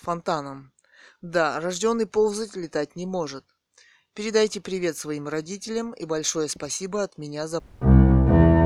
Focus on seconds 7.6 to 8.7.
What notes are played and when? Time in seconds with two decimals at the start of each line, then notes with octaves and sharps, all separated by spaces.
7.82 C2
8.27 E2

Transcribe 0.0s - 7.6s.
фонтаном. Да, рожденный ползать летать не может. Передайте привет своим родителям и большое спасибо от меня за